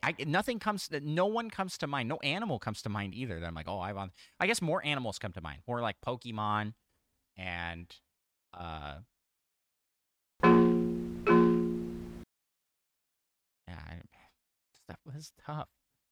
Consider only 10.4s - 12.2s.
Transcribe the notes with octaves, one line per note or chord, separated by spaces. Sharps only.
F3 A#3 F4 G#4
F3 A#3 F4 G#4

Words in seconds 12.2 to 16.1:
yeah, I, that was tough.